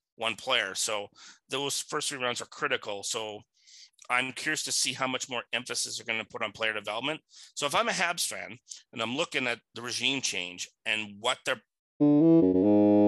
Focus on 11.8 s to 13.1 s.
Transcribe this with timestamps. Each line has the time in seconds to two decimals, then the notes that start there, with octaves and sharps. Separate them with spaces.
12.00 D3
12.21 E3
12.42 F#2
12.54 F#2
12.63 G#2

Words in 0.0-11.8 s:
one player. So those first three rounds are critical. So I'm curious to see how much more emphasis they're going to put on player development. So if I'm a Habs fan and I'm looking at the regime change and what they're